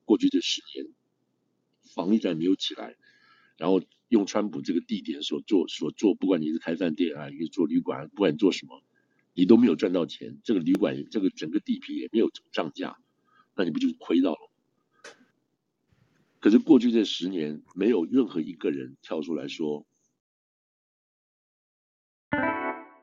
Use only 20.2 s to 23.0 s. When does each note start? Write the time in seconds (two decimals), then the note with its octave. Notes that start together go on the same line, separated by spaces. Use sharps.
22.33 D4
22.38 C4
22.43 E4
22.48 A4
22.53 F#4